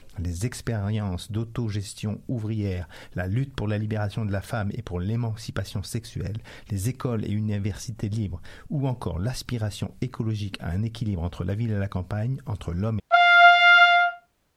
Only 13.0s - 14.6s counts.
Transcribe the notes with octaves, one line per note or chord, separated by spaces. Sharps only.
F5